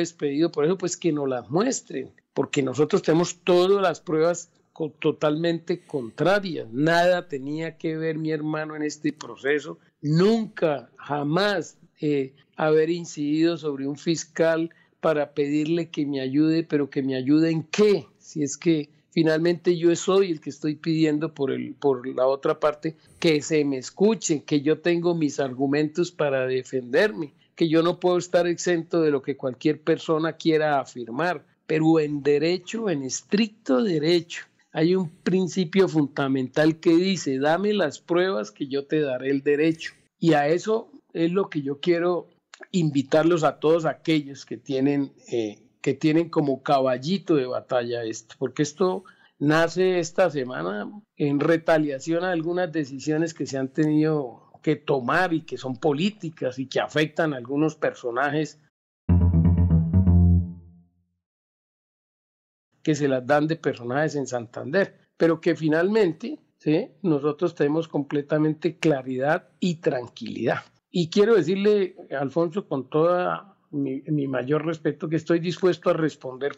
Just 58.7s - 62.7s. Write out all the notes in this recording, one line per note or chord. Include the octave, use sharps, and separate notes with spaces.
F2
F2
E2
F2
F2
E2
F#2
F2